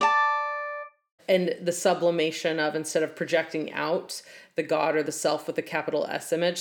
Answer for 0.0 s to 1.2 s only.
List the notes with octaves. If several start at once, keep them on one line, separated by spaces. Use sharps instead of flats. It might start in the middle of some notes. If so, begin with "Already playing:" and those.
D5 A5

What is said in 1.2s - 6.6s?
and the sublimation of instead of projecting out the God or the self with a capital S image.